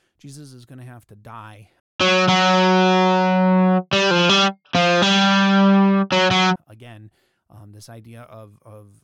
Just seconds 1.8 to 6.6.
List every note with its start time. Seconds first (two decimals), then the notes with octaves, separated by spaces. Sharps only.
2.01 F#3
2.28 F#3
3.93 G3
4.11 F3
4.30 G3
4.75 F3
5.02 G3
6.12 F#3
6.31 F#3